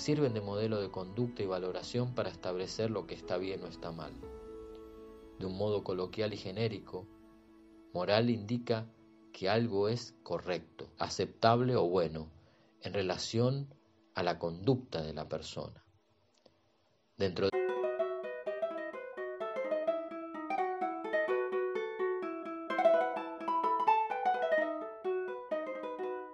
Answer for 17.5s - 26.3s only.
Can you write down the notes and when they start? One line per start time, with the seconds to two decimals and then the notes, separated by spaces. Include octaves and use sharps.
17.52 F#4 C5
17.69 B4
17.76 F#4
17.83 D#5
17.99 F#4 E5
18.23 B4 D#5
18.46 G4 D#5
18.62 E5
18.71 E4
18.77 D#5
18.93 B4 C5
19.17 F#4 D#5
19.40 A4 E5
19.56 C5
19.64 D#4
19.71 D#5
19.87 E4 E5
20.11 E4
20.34 D#4
20.50 G5
20.58 F#4 F#5
20.81 E4 F#5
21.04 A4
21.13 D#5
21.28 F#4 B4
21.52 F#4 B4
21.75 A4
21.99 F#4
22.22 E4
22.45 E4
22.70 E4 C5
22.78 F#5
22.85 E5
22.93 B4
23.01 F#5
23.16 E4 A5
23.40 E4
23.48 B5
23.63 A4 B5
23.80 B5
23.87 A4 A5
24.10 B4 G5
24.25 F#5
24.34 B4
24.42 E5
24.52 D#5
24.58 D#4 E5
24.81 A4
25.04 F#4
25.28 B4
25.51 D#4 D#5
25.66 C5
25.75 D#4
25.83 B4
25.99 F#4 B4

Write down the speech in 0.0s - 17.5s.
sirven de modelo de conducta y valoración para establecer lo que está bien o está mal. De un modo coloquial y genérico, moral indica que algo es correcto, aceptable o bueno en relación a la conducta de la persona. Dentro